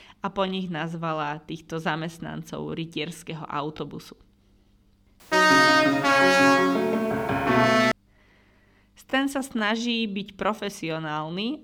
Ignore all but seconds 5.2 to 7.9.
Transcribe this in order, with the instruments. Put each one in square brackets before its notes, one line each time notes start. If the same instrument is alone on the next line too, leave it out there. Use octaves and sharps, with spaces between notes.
[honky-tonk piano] F#3 [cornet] D#4
[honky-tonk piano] C#3
C#3
C#3
[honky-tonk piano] C#3 [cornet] C#4
[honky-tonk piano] F#3
C#3
F#3
A3
A3
C#2
C#2
[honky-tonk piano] B2 [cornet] A3
[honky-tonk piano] B2